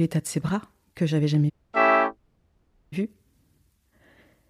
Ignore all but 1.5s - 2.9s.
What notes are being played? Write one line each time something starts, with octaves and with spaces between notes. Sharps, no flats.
A3 C#4 E4 G4 E5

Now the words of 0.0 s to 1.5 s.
l'état de ses bras que j'avais jamais